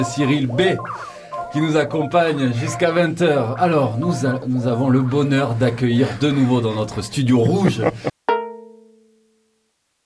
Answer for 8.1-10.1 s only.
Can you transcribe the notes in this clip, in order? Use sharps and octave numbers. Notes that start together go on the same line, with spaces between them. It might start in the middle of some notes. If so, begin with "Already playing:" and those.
A3 A#4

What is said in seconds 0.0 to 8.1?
Cyril B qui nous accompagne jusqu'à 20h. Alors, nous avons le bonheur d'accueillir de nouveau dans notre studio rouge